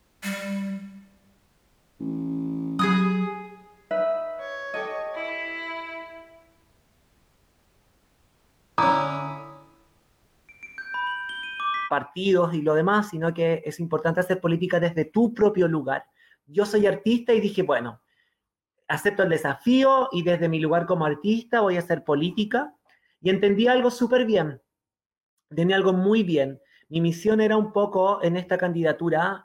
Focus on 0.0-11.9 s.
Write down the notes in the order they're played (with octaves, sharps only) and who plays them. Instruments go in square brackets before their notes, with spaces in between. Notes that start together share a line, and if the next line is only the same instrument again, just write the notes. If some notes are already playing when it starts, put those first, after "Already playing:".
[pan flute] G3
[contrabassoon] A1
[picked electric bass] F#3 [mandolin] G#4 G#5 D#6
[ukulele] D#4 B4 E5
[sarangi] C#5
[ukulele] G4 A4 D#5
[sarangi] E4
[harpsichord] D3 C#4 [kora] E4 [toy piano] A#5 [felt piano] D#6
[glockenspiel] D7
D7
G6
B5
F#7
G7
D#7
D6
B6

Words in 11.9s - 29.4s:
partidos y lo demás, sino que es importante hacer política desde tu propio lugar. Yo soy artista y dije, bueno, acepto el desafío y desde mi lugar como artista voy a hacer política. Y entendí algo súper bien, entendí algo muy bien, mi misión era un poco en esta candidatura